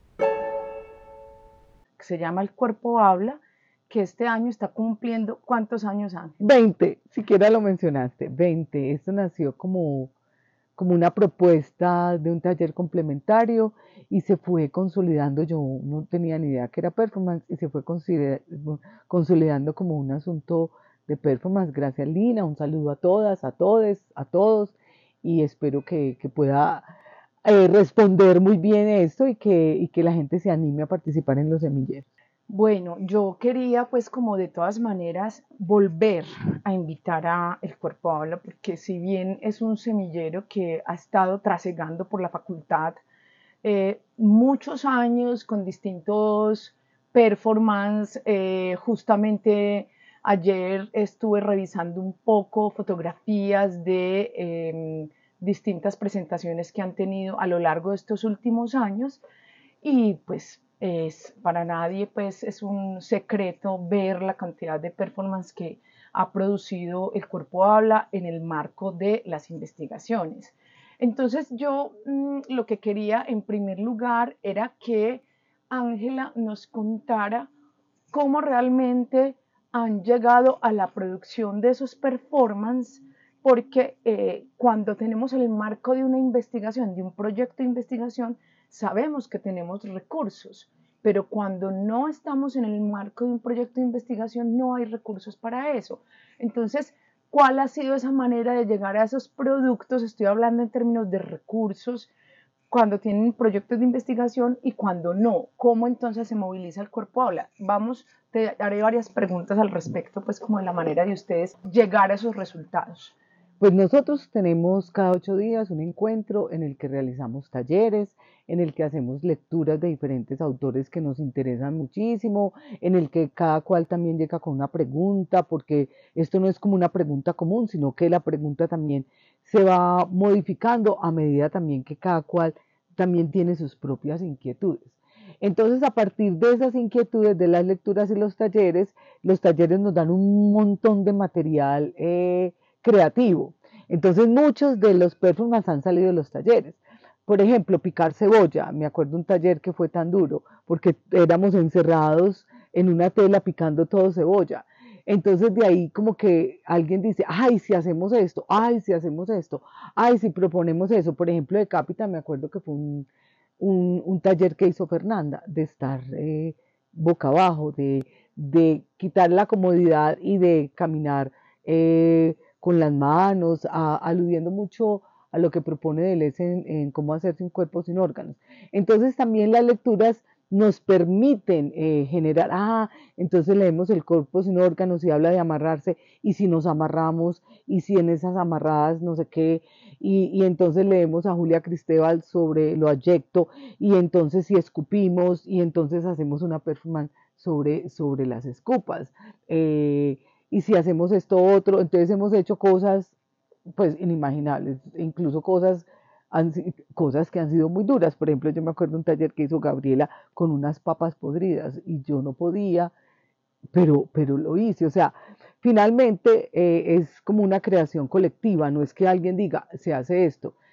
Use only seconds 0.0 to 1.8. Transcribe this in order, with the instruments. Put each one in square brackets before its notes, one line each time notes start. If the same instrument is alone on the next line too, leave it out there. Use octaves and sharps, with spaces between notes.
[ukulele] A4 C#5 A5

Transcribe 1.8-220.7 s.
que se llama El Cuerpo Habla, que este año está cumpliendo, ¿cuántos años, Ángel? 20, siquiera lo mencionaste, 20. Esto nació como, como una propuesta de un taller complementario y se fue consolidando, yo no tenía ni idea que era performance, y se fue consolidando como un asunto de performance. Gracias, Lina, un saludo a todas, a todos, a todos y espero que, pueda eh, responder muy bien esto y que, y que la gente se anime a participar en los semilleros. Bueno, yo quería pues como de todas maneras volver a invitar a El Cuerpo Habla porque si bien es un semillero que ha estado trasegando por la facultad eh, muchos años con distintos performance, eh, justamente Ayer estuve revisando un poco fotografías de em, distintas presentaciones que han tenido a lo largo de estos últimos años y pues es para nadie pues es un secreto ver la cantidad de performance que ha producido el cuerpo habla en el marco de las investigaciones. Entonces yo mm, lo que quería en primer lugar era que Ángela nos contara cómo realmente han llegado a la producción de esos performances porque eh, cuando tenemos el marco de una investigación, de un proyecto de investigación, sabemos que tenemos recursos, pero cuando no estamos en el marco de un proyecto de investigación no hay recursos para eso. Entonces, ¿cuál ha sido esa manera de llegar a esos productos? Estoy hablando en términos de recursos cuando tienen proyectos de investigación y cuando no, cómo entonces se moviliza el cuerpo habla. Vamos, te haré varias preguntas al respecto, pues como de la manera de ustedes llegar a esos resultados. Pues nosotros tenemos cada ocho días un encuentro en el que realizamos talleres, en el que hacemos lecturas de diferentes autores que nos interesan muchísimo, en el que cada cual también llega con una pregunta, porque esto no es como una pregunta común, sino que la pregunta también se va modificando a medida también que cada cual también tiene sus propias inquietudes. Entonces, a partir de esas inquietudes de las lecturas y los talleres, los talleres nos dan un montón de material. Eh, creativo. Entonces muchos de los perfumes han salido de los talleres. Por ejemplo, picar cebolla. Me acuerdo un taller que fue tan duro porque éramos encerrados en una tela picando todo cebolla. Entonces de ahí como que alguien dice, ay, si hacemos esto, ay, si hacemos esto, ay, si proponemos eso. Por ejemplo, de Cápita me acuerdo que fue un, un, taller que hizo Fernanda de estar eh, boca abajo, de, de, quitar la comodidad y de caminar eh, con las manos, aludiendo mucho a lo que propone Deleuze en, cómo hacerse un cuerpo sin órganos. Entonces también las lecturas nos permiten eh, generar, ah, entonces leemos el cuerpo sin órganos y habla de amarrarse, y si nos amarramos, y si en esas amarradas no sé qué, y, entonces leemos a Julia Cristóbal sobre lo ayecto, y entonces si escupimos, y entonces hacemos una performance sobre, sobre las escupas. Eh, y si hacemos esto otro, entonces hemos hecho cosas pues inimaginables, incluso cosas, cosas que han sido muy duras. Por ejemplo, yo me acuerdo un taller que hizo Gabriela con unas papas podridas y yo no podía, pero, pero lo hice. O sea, finalmente eh, es como una creación colectiva, no es que alguien diga, se hace esto,